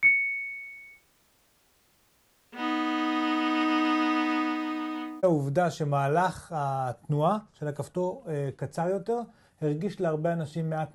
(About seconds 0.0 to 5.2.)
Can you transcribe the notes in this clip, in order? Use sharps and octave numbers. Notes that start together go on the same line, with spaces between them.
C#7
B3 D#4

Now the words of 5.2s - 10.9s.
העובדה שמהלך התנועה של הכפתור אה, קצר יותר, הרגיש להרבה אנשים מעט